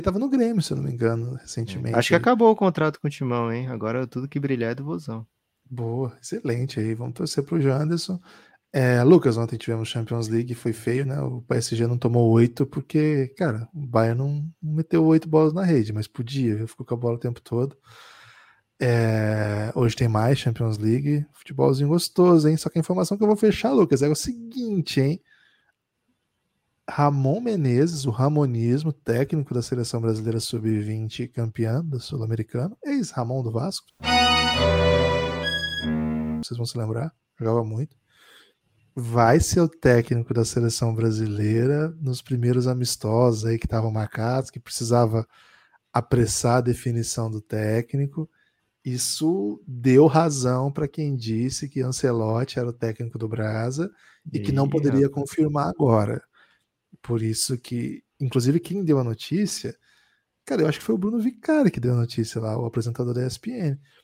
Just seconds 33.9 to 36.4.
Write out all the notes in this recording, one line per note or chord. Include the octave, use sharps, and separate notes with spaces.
D#2 B3 F#5 A#5 D#6 F#6
E2 C3 B4 D5
G#6
D#2